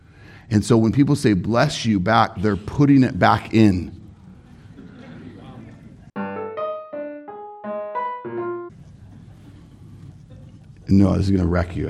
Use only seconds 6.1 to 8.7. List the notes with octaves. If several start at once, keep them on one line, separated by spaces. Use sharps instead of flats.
G2
A4
D#5
D4
G#4
G#3
B4
A#2
F4